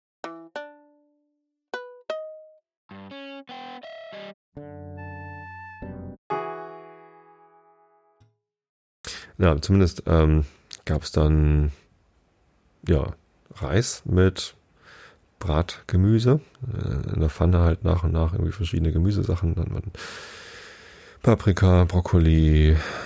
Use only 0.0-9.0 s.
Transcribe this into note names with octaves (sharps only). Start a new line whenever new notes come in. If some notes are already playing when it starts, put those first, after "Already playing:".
E3
D4
B4
D#5
G2
C#4
B3 G5
D#5 E5
G3 D#5
F#2 D3
A5
F1 F#2 B2 G3
E3 F#4 G#4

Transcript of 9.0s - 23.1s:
Ja, zumindest ähm, gab es dann ja Reis mit Bratgemüse. Äh, in der Pfanne halt nach und nach irgendwie verschiedene Gemüsesachen. Dann Paprika, Brokkoli,